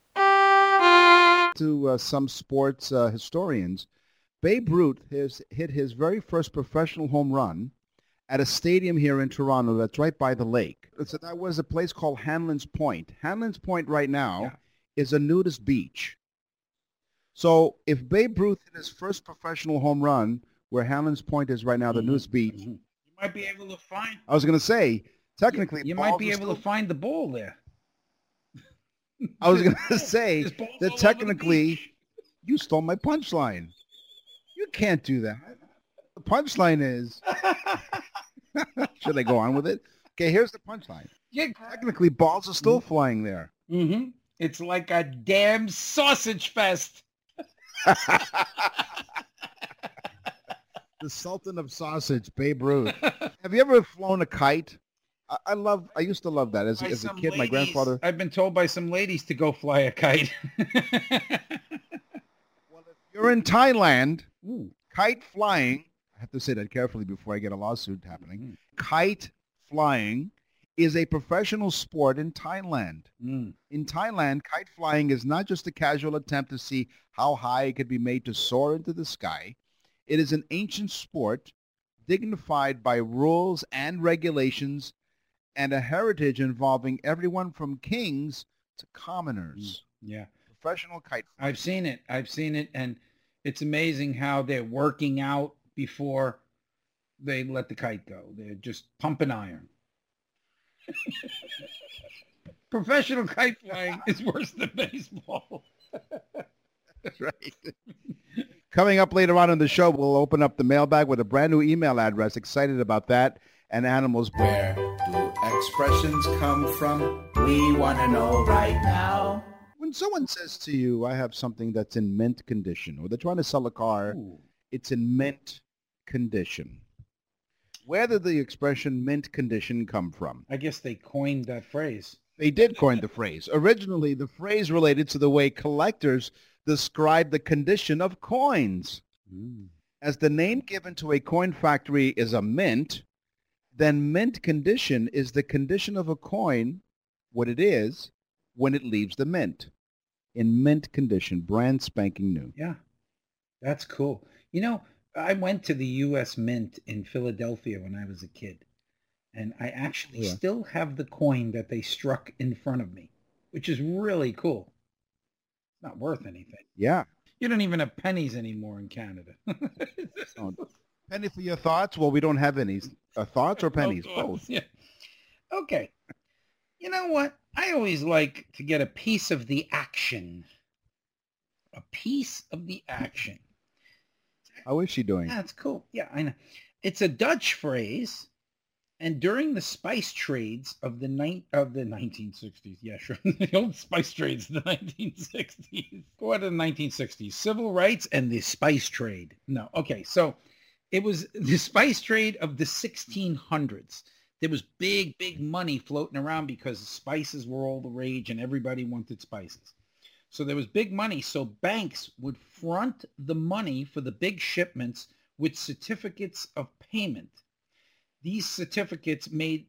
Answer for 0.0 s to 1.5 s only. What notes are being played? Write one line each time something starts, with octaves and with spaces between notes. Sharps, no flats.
G4
F4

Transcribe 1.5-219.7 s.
to uh, some sports uh, historians, Babe Ruth has hit his very first professional home run at a stadium here in Toronto that's right by the lake. It's, that was a place called Hanlon's Point. Hanlon's Point right now Yeah. is a nudist beach. So if Babe Ruth hit his first professional home run where Hanlon's Point is right now, the Mhm, nudist beach, mhm. You might be able to find I was going to say, technically, you might be able to find the ball there. I was going to say There's balls all that technically, you stole my punchline. You can't do that. The punchline is, should I go on with it? Okay, here's the punchline. Yeah, Technically, balls are still flying there. hmm It's like a damn sausage fest. the Sultan of Sausage, Babe Ruth. Have you ever flown a kite? I, I love. I used to love that as, as a kid. My grandfather. I've been told by some ladies to go fly a kite. well, if You're in Thailand. Ooh. Kite flying. I have to say that carefully before I get a lawsuit happening. Mm. Kite flying is a professional sport in Thailand. Mm. In Thailand, kite flying is not just a casual attempt to see how high it could be made to soar into the sky. It is an ancient sport dignified by rules and regulations and a heritage involving everyone from kings to commoners. Yeah. Professional kite flying. I've seen it. I've seen it, and it's amazing how they're working out before they let the kite go. They're just pumping iron. Professional kite flying is worse than baseball. That's right. Coming up later on in the show, we'll open up the mailbag with a brand new email address. Excited about that. And animals. Where do expressions come from? We want to know right now. When someone says to you, I have something that's in mint condition, or they're trying to sell a car, Ooh. it's in mint condition. Where did the expression mint condition come from? I guess they coined that phrase. They did coin the phrase. Originally, the phrase related to the way collectors describe the condition of coins. Hmm. As the name given to a coin factory is a mint, then mint condition is the condition of a coin, what it is, when it leaves the mint. In mint condition, brand spanking new. Yeah, that's cool. You know, I went to the U.S. Mint in Philadelphia when I was a kid, and I actually Yeah. still have the coin that they struck in front of me, which is really cool. It's not worth anything. Yeah. You don't even have pennies anymore in Canada. Oh, penny for your thoughts? Well, we don't have any. Uh, thoughts or pennies? Oh, Both. Yeah. Okay. You know what? I always like to get a piece of the action. A piece of the action. How is she doing? That's cool. Yeah, I know. It's a Dutch phrase, and during the spice trades of the ni- of the 1960s, yeah, sure, the old spice trades of the 1960s. Go ahead the 1960s, civil rights and the spice trade. No, okay, so it was the spice trade of the 1600s. There was big, big money floating around because spices were all the rage and everybody wanted spices. So there was big money. So banks would front the money for the big shipments with certificates of payment. These certificates made